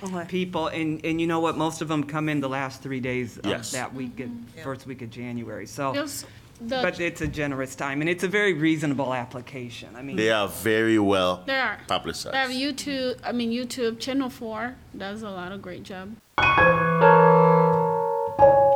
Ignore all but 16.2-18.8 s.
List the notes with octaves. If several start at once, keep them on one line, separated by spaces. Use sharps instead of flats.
C#6 F#6 D#7
E3 C5 G#6
A#4 C#5 A5
C#5 G#5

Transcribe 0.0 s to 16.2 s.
Okay. So people, and, and you know what, most of them come in the last three days of Yes. that week, in- first week of January, so. There's the, But it's a generous time, and it's a very reasonable application. I mean. They are very well there are. publicized. They have YouTube, I mean, YouTube, Channel 4 does a lot of great job.